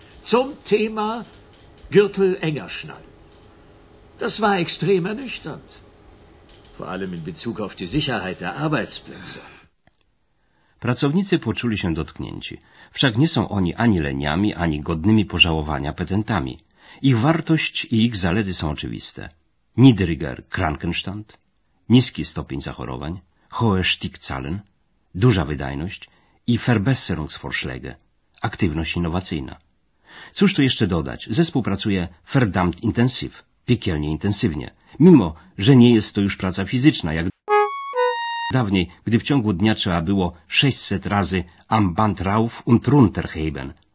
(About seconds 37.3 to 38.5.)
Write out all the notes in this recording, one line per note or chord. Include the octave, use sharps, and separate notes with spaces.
G#4 C#6
B4 A#5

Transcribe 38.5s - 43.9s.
dawniej, gdy w ciągu dnia trzeba było 600 razy am Band rauf und runter heben,